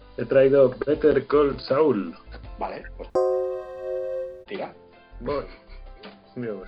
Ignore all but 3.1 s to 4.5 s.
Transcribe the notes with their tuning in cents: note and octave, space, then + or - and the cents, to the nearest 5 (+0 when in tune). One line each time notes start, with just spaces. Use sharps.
F#4 +5 C5 +0 D#5 +5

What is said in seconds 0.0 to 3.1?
He traído Better Call Saul. Vale, pues